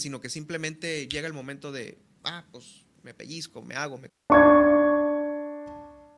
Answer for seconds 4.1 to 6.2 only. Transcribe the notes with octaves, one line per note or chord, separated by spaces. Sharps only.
D4 C#6 G#6